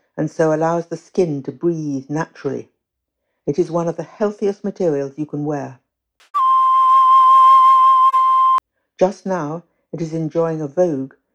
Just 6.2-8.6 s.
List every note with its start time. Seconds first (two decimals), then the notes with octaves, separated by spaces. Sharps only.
6.35 D6
6.39 C6
8.13 C6